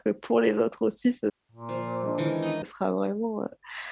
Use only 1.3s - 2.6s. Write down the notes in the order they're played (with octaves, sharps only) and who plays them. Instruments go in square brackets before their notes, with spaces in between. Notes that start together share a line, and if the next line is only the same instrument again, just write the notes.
[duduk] A#2
[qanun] F3
[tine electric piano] G#3 D4
[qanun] D#3 E3
D#4 B4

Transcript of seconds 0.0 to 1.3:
que pour les autres aussi, ce